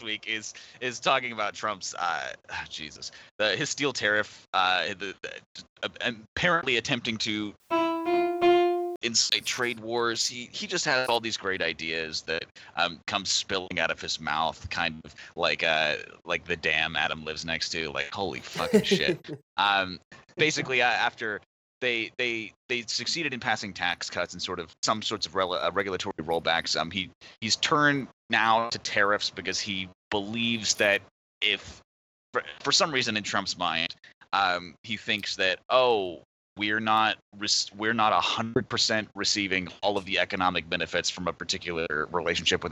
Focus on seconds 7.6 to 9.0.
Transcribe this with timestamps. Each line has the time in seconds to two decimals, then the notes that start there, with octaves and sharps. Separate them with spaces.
7.71 E4
8.06 F4
8.42 F4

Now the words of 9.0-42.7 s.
incite trade wars. He he just has all these great ideas that um, come spilling out of his mouth, kind of like uh like the dam Adam lives next to. Like holy fucking shit. Um, basically, uh, after they they they succeeded in passing tax cuts and sort of some sorts of rel- uh, regulatory rollbacks. Um, he he's turned now to tariffs because he believes that if for, for some reason in Trump's mind, um, he thinks that oh we're not we're not hundred percent receiving all of the economic benefits from a particular relationship with